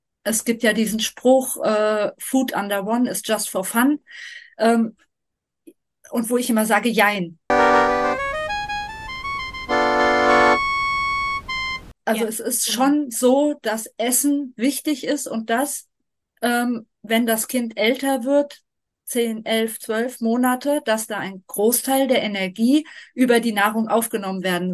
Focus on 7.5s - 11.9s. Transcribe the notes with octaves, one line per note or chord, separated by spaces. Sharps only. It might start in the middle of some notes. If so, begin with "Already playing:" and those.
Already playing: B3 D4 G4
A#4
A#4
B4
C5
C#5
D#5
G#5
G#5
A5
C6
C#6
C6
C6
B3 D4 F4 A4 C6
C6
C#6
C6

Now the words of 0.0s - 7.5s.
es gibt ja diesen Spruch, äh, Food under one is just for fun. Ähm, und wo ich immer sage, jein.